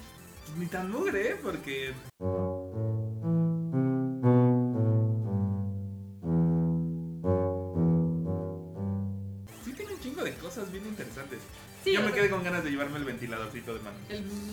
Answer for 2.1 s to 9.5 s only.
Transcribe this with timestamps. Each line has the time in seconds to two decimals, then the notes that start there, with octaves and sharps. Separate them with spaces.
2.22 F#2
2.72 A2
3.23 E3
3.73 C3
4.23 B2
4.73 A2
5.23 G2
6.24 E2
7.24 F#2
7.75 E2
8.25 F#2
8.75 G2